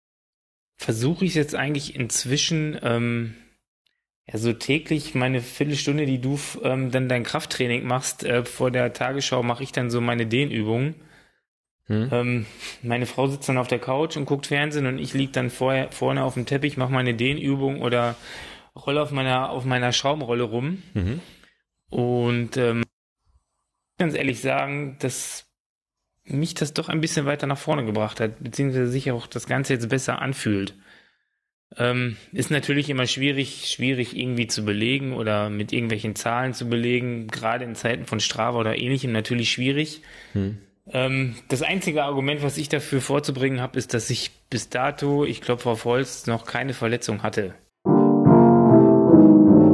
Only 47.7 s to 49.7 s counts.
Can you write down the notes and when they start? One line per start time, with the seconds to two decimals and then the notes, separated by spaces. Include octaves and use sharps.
47.85 D3 G3 A#3
48.25 F#2 C#3 F3 A#3
48.66 C3 E3 A3
49.07 G#2 D#3 F#3 B3 E4
49.47 G2 D#3 F#3 A3 C4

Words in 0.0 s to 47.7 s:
versuche ich jetzt eigentlich inzwischen ähm, ja so täglich meine Viertelstunde, die du ähm, dann dein Krafttraining machst, äh, vor der Tagesschau mache ich dann so meine Dehnübungen. Hm. Ähm, meine Frau sitzt dann auf der Couch und guckt Fernsehen und ich lieg dann vorher, vorne auf dem Teppich, mache meine Dehnübung oder rolle auf meiner auf meiner Schaumrolle rum. Mhm. Und ähm, ganz ehrlich sagen, dass mich das doch ein bisschen weiter nach vorne gebracht hat, beziehungsweise sich auch das Ganze jetzt besser anfühlt. Ähm, ist natürlich immer schwierig, schwierig irgendwie zu belegen oder mit irgendwelchen Zahlen zu belegen, gerade in Zeiten von Strava oder ähnlichem natürlich schwierig. Hm. Ähm, das einzige Argument, was ich dafür vorzubringen habe, ist, dass ich bis dato, ich glaube auf Holz, noch keine Verletzung hatte.